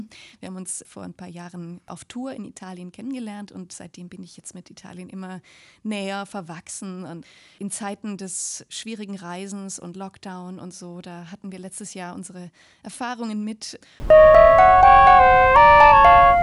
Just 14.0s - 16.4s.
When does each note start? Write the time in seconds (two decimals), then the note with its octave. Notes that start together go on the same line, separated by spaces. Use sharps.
14.10 C#5 D#5
14.35 E5
14.59 F#5
14.83 C#5 G5
15.07 F#5
15.19 C5
15.56 D5 A#5
15.80 A5
15.92 C#5
16.05 F5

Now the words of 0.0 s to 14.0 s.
Wir haben uns vor ein paar Jahren auf Tour in Italien kennengelernt und seitdem bin ich jetzt mit Italien immer näher verwachsen. Und in Zeiten des schwierigen Reisens und Lockdown und so, da hatten wir letztes Jahr unsere Erfahrungen mit